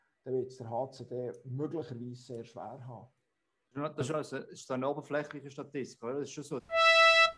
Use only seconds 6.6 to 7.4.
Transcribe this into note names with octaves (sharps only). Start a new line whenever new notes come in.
E5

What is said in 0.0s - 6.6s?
dann wird es der HCD möglicherweise sehr schwer haben. Das ist, also, das ist eine oberflächliche Statistik. Oder? Das ist schon so.